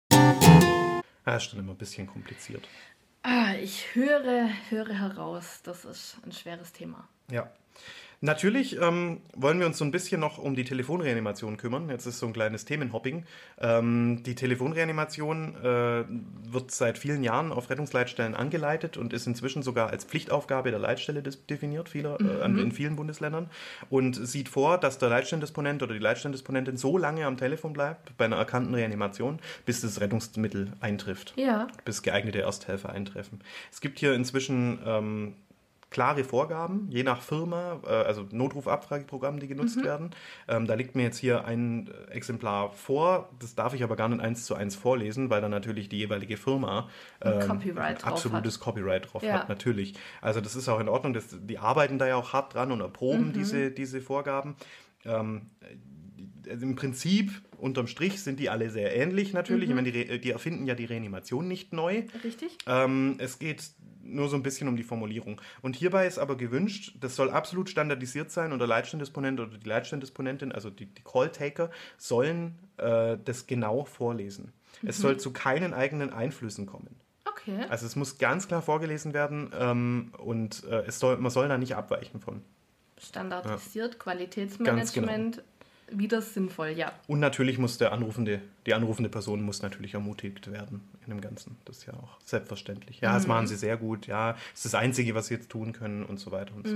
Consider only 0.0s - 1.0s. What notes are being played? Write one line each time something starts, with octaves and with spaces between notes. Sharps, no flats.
C3 D4 F#4
E2 D3 G#4 G#5
F4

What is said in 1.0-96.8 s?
ah, ist dann immer ein bisschen kompliziert. Ah, ich höre, höre heraus, das ist ein schweres Thema. Ja. Natürlich ähm, wollen wir uns so ein bisschen noch um die Telefonreanimation kümmern. Jetzt ist so ein kleines Themenhopping. Ähm, die Telefonreanimation äh, wird seit vielen Jahren auf Rettungsleitstellen angeleitet und ist inzwischen sogar als Pflichtaufgabe der Leitstelle definiert, vieler, äh, an- in vielen Bundesländern. Und sieht vor, dass der Leitstellendisponent oder die Leitstellendisponentin so lange am Telefon bleibt bei einer erkannten Reanimation, bis das Rettungsmittel eintrifft Ja. bis geeignete Ersthelfer eintreffen. Es gibt hier inzwischen ähm, klare Vorgaben, je nach Firma, äh, also Notrufabfrageprogramme, die genutzt werden. Ähm, da liegt mir jetzt hier ein äh, Exemplar vor, das darf ich aber gar nicht eins zu eins vorlesen, weil da natürlich die jeweilige Firma ähm, Copyright absolutes Copyright drauf Ja. hat, natürlich. Also das ist auch in Ordnung, das, die arbeiten da ja auch hart dran und erproben Mhm. diese, diese Vorgaben. Ähm, also im Prinzip, unterm Strich, sind die alle sehr ähnlich natürlich. Mhm. Ich meine, die, die erfinden ja die Reanimation nicht neu. Richtig? Ähm, es geht nur so ein bisschen um die Formulierung. Und hierbei ist aber gewünscht, das soll absolut standardisiert sein und der Leitstellendisponent oder die Leitstellendisponentin, also die, die Call-Taker, sollen äh, das genau vorlesen. Es soll zu keinen eigenen Einflüssen kommen. Okay. Also es muss ganz klar vorgelesen werden ähm, und äh, es soll, man soll da nicht abweichen von. Standardisiert, Qualitätsmanagement, wieder sinnvoll, ja. Und natürlich muss der anrufende, die anrufende Person muss natürlich ermutigt werden in dem Ganzen. Das ist ja auch selbstverständlich. Ja, das machen sie sehr gut. Ja, das ist das Einzige, was sie jetzt tun können und so weiter und so